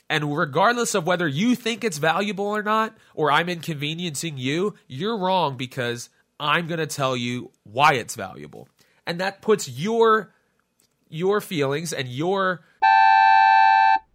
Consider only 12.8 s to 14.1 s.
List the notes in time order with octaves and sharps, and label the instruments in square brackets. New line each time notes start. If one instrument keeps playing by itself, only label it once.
[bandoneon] G5 A5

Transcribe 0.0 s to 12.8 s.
And regardless of whether you think it's valuable or not, or I'm inconveniencing you, you're wrong because I'm going to tell you why it's valuable. And that puts your your feelings and your